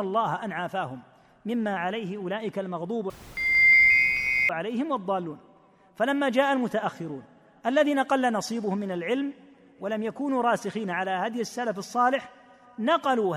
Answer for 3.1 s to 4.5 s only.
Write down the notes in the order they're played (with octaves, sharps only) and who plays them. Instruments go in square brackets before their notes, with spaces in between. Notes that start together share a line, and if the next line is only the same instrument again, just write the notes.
[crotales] C7
C7
C#7
D#7
D#7
C#7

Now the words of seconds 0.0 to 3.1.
الله أن عافاهم مما عليه أولئك المغضوب